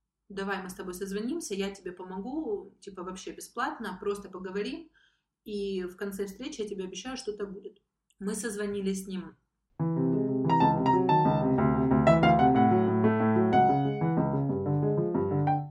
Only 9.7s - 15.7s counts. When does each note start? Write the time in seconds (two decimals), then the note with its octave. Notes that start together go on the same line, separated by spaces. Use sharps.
9.79 E3
9.96 C3
10.13 G#3
10.28 C3
10.44 E3 A#5
10.60 C#2 A5
10.77 C3
10.86 A#5
10.93 F#3
11.09 D#3 A5
11.25 C#2
11.41 C3
11.58 D2
11.74 C3
11.91 D2
12.07 E3 E5
12.23 D2 F5
12.39 C3 F#5
12.55 A2 F#5
12.71 F#3
12.87 A2
13.04 A3
13.20 A2
13.35 F#3
13.52 C#2 F#5
13.69 C#3
13.85 G#3
14.01 E3
14.17 C#2
14.33 C#3
14.49 G2
14.66 D3
14.82 G#3
14.97 F3
15.15 G2
15.31 D3
15.47 G5